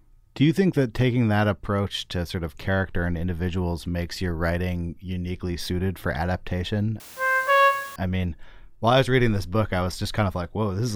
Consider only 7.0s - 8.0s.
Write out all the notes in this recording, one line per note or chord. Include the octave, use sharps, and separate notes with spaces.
C5
C#5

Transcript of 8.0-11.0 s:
I mean, while I was reading this book, I was just kind of like, "Whoa, this is